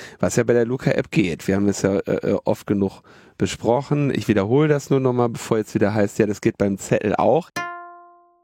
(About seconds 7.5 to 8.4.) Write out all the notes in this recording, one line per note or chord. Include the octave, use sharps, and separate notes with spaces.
F4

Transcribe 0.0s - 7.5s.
Was ja bei der Luca-App geht. Wir haben es ja äh, äh, oft genug besprochen. Ich wiederhole das nur nochmal, bevor jetzt wieder heißt, ja, das geht beim Zettel auch.